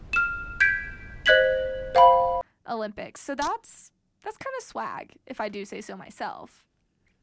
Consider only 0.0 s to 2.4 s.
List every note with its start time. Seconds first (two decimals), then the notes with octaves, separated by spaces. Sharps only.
0.13 F6 E7
0.60 G6 G#6 B6 D7
1.26 C5 D#5 F#6 G#6 B6 F#7
1.95 C5 F5 G5 B5